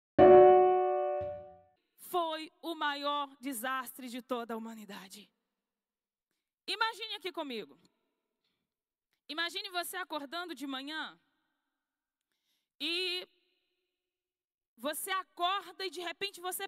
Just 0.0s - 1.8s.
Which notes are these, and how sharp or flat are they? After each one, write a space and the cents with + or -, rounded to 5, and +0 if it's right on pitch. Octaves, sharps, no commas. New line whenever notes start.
F#4 -10 D5 +0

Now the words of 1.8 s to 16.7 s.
foi o maior desastre de toda a humanidade. Imagine aqui comigo. Imagine você acordando de manhã e você acorda e de repente você